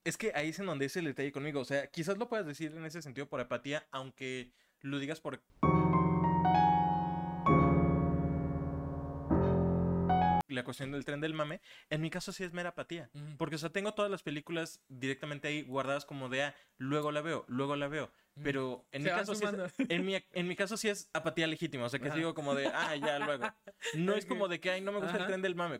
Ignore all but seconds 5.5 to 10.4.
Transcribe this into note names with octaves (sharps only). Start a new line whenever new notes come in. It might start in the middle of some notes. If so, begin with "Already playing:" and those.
F2 C3 D#3 F#3 C#6
C6
A#5
F#5
G#5
F1 D#2 C#3 F3 C#6
F1 F2 C3
F#5
G#5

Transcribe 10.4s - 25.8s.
la cuestión del tren del mame. En mi caso sí es mera apatía. Porque, o sea, tengo todas las películas directamente ahí guardadas como de, ah, luego la veo, luego la veo. Pero en Se mi, caso sí es, sumando. en, mi, en mi caso sí es apatía legítima. O sea, que Ajá. sigo como de, ah, ya, luego. No es como de que, ay, no me gusta el tren del mame.